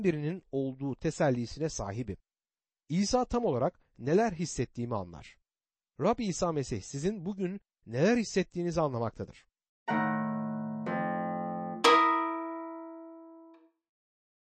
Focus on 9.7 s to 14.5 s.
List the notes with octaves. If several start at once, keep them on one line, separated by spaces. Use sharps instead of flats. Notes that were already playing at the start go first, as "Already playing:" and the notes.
A2 D#3 F#5 A#5
F2
E4 A#4 D#6